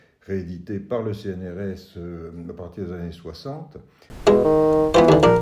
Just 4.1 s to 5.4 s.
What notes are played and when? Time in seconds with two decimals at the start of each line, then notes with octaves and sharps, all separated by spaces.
4.27 B2 G#3 E4
4.45 D#3
4.94 E3 B3 F4 C5
5.09 D#2 D3
5.23 A#1 D4 A#4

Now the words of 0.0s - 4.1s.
réédité par le CNRS euh, à partir des années 60,